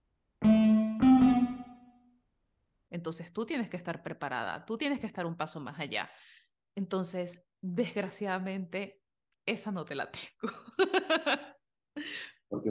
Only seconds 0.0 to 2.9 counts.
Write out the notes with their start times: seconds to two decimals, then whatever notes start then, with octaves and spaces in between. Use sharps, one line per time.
0.44 A3
1.02 C4
1.21 B3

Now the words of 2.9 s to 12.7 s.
entonces tú tienes que estar preparada, tú tienes que estar un paso más allá. Entonces, desgraciadamente, esa no te la tengo. porque